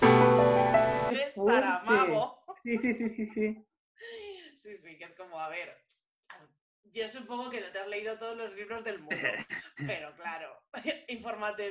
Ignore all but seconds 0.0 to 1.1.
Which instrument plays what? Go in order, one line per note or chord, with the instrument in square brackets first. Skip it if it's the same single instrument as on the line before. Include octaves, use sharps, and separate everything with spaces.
[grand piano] B2 A3 G4 [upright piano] A4
[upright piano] B4
D5
G5
E5